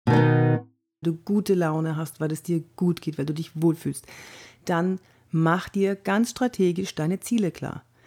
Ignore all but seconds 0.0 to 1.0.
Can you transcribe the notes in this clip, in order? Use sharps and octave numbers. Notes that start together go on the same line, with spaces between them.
B2 D#3 B3 D#4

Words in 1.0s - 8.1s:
du gute Laune hast, weil es dir gut geht, weil du dich wohlfühlst, dann mach dir ganz strategisch deine Ziele klar.